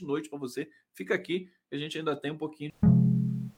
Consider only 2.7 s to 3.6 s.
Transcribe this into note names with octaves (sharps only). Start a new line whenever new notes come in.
C3 F3 G#3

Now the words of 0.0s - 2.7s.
noite para você. Fica aqui, a gente ainda tem um pouquinho